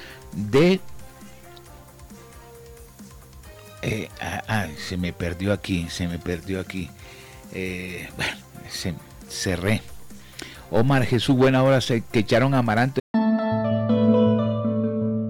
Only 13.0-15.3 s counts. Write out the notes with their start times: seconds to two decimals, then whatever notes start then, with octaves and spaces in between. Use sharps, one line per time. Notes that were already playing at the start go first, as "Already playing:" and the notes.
13.14 A3 E5 A5
13.32 A3
13.38 E5 A5
13.52 A2
13.64 D5
13.71 A2
13.89 A3 B4 E5
14.08 A3
14.14 B4
14.26 A2
14.39 D5
14.45 A2
14.64 A3
14.83 A3
15.01 A2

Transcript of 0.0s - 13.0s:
de eh, ah, se me perdió aquí, se me perdió aquí. Eh, bueno, se, cerré. Omar Jesús, buena hora, se que echaron Amaranto.